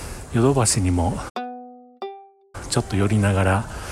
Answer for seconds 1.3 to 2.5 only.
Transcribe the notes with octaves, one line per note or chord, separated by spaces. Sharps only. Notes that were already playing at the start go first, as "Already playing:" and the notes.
B3
G4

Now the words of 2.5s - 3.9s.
ちょっと寄りながら